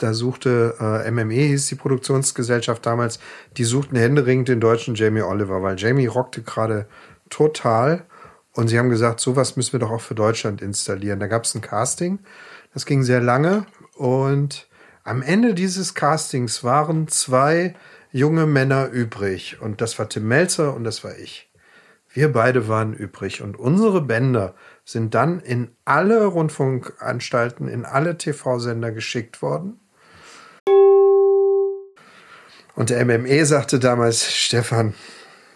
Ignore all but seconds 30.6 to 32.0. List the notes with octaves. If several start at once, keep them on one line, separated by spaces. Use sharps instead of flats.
G4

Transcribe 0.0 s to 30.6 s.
Da suchte äh, MME, hieß die Produktionsgesellschaft damals, die suchten händeringend den deutschen Jamie Oliver, weil Jamie rockte gerade total. Und sie haben gesagt, sowas müssen wir doch auch für Deutschland installieren. Da gab es ein Casting, das ging sehr lange. Und am Ende dieses Castings waren zwei junge Männer übrig. Und das war Tim Melzer und das war ich. Wir beide waren übrig. Und unsere Bänder sind dann in alle Rundfunkanstalten, in alle TV-Sender geschickt worden.